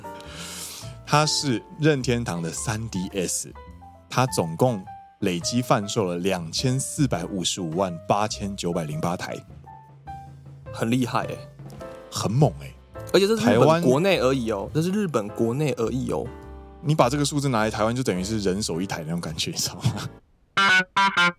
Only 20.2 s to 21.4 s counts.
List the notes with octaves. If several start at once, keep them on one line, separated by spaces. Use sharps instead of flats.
G3
F#3
G3
F3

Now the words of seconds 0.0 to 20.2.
它是任天堂的 3DS，它总共。累计贩售了两千四百五十五万八千九百零八台，很厉害哎，很猛哎，而且这是台湾国内而已哦，这是日本国内而已哦。你把这个数字拿来台湾，就等于是人手一台那种感觉，你知道吗？